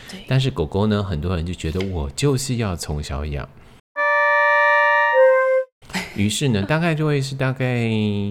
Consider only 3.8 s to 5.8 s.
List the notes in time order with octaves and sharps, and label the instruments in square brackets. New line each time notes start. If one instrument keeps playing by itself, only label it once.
[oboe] D5 [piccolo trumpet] A#5
[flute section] C5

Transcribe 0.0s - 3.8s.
对。但是狗狗呢，很多人就觉得我就是要从小养，